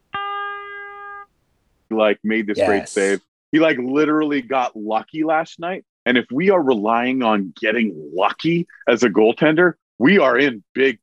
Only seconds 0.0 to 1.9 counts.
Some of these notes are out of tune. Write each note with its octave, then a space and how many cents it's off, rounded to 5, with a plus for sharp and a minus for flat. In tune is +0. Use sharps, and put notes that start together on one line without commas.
G#4 -45